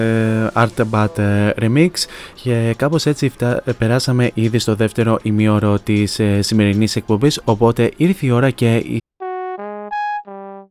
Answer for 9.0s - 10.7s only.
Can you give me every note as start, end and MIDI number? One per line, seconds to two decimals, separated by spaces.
9.21 9.56 66
9.58 9.89 56
9.91 10.18 80
10.27 10.62 55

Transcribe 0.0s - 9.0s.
Art Bat Remix. Και κάπως έτσι περάσαμε ήδη στο δεύτερο ημίωρο της ε, σημερινής εκπομπής οπότε ήρθε η ώρα και η